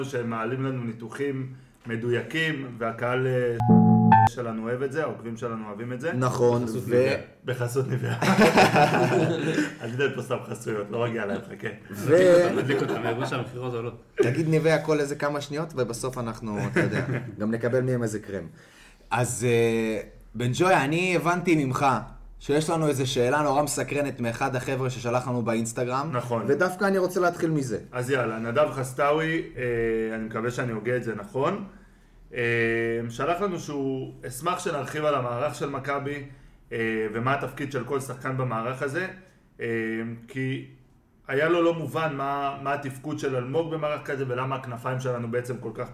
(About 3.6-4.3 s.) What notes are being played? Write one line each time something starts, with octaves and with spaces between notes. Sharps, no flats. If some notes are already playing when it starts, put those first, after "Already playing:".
Already playing: A#2 F#5 G#5
F3 A3
A2 G5 A5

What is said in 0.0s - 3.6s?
שהם מעלים לנו ניתוחים מדויקים, והקהל אה,